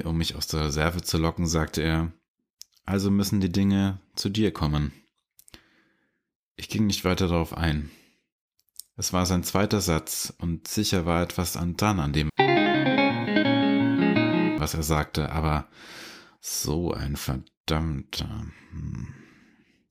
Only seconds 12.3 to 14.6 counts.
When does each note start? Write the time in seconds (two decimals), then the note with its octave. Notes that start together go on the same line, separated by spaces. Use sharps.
12.39 C#3 G4
12.48 F4
12.56 G#3 D#4
12.66 F4
12.74 C#3 D#4
12.86 C4
12.92 G#3
12.98 C#4
13.10 A#2
13.27 G#3
13.36 D#4
13.45 A#2 C#4
13.63 G#3
13.80 A#2
13.98 F3 G#3
14.16 A#2 D#4
14.33 F3 G#3